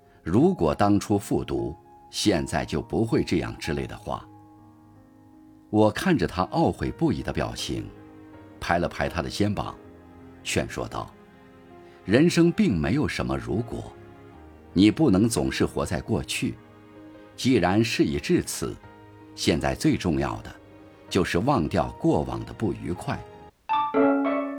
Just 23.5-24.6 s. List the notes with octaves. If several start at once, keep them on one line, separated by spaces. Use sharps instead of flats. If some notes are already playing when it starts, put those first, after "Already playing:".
A5 D6
C#4 A4 E5
D5 E5 C#6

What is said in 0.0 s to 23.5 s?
“如果当初复读，现在就不会这样”之类的话。我看着他懊悔不已的表情，拍了拍他的肩膀，劝说道：“人生并没有什么如果，你不能总是活在过去。既然事已至此，现在最重要的。”就是忘掉过往的不愉快，